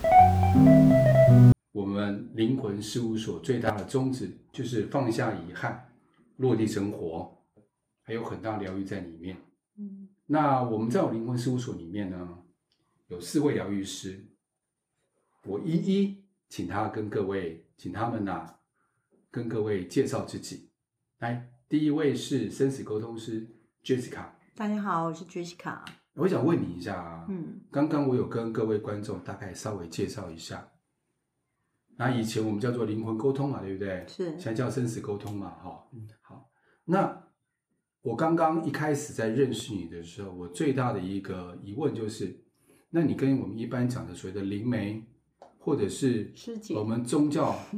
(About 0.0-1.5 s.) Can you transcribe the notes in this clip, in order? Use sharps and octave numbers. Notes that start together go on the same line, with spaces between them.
E5
F#5
F#2 G5
G5
D#3 G3 C4
E5
C2 E5
D#5
E5
B2 G3 B3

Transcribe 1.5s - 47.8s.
我们灵魂事务所最大的宗旨就是放下遗憾，落地生活，还有很大疗愈在里面。嗯，那我们在我灵魂事务所里面呢，有四位疗愈师，我一一请他跟各位，请他们呐、啊，跟各位介绍自己。来，第一位是生死沟通师 Jessica。大家好，我是 Jessica。我想问你一下啊，嗯，刚刚我有跟各位观众大概稍微介绍一下，那以前我们叫做灵魂沟通嘛，对不对？是。现在叫生死沟通嘛，哈。嗯，好。那我刚刚一开始在认识你的时候，我最大的一个疑问就是，那你跟我们一般讲的所谓的灵媒，或者是我们宗教